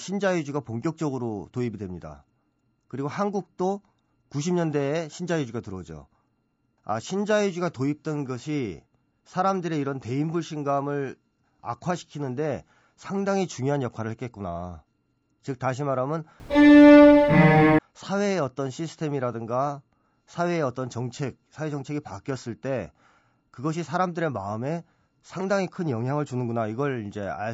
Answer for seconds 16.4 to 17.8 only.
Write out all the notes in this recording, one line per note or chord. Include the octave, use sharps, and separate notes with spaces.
D4
D#3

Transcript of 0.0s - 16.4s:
신자유주의가 본격적으로 도입이 됩니다. 그리고 한국도 90년대에 신자유주의가 들어오죠. 아, 신자유주의가 도입된 것이 사람들의 이런 대인불신감을 악화시키는데 상당히 중요한 역할을 했겠구나. 즉 다시 말하면